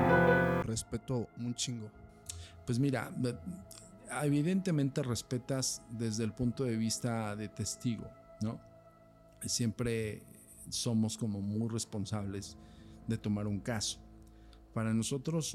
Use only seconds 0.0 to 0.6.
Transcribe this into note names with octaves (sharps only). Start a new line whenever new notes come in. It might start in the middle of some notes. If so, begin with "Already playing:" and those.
Already playing: E2 C3 F3
B4
B4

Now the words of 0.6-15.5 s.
respeto un chingo. Pues mira, evidentemente respetas desde el punto de vista de testigo, ¿no? Siempre somos como muy responsables de tomar un caso. Para nosotros